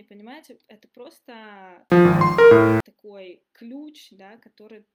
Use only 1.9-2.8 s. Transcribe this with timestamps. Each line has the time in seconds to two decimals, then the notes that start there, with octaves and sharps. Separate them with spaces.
1.92 F3
2.05 G#1
2.21 C6
2.38 A#4
2.51 A2